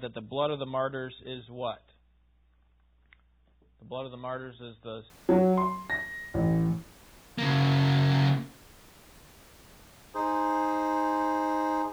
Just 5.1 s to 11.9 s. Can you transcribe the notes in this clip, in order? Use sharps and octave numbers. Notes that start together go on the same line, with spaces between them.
F#3
C6
A#6
A1
C#3 A#3
D#4 G#4 C5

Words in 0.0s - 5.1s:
that the blood of the martyrs is what? The blood of the martyrs is the